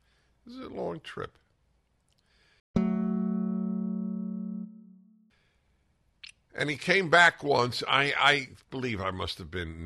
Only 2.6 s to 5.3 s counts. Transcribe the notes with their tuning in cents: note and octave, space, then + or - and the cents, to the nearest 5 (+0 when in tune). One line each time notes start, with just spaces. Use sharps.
F#3 +10 A3 +0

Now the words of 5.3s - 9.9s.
And he came back once. I, I believe I must have been